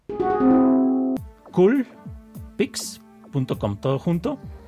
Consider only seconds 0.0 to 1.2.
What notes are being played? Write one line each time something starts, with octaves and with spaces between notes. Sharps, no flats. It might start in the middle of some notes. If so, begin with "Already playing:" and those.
G#4
F#4
G#4
C4
E4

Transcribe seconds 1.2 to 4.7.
coolpix.com, todo junto.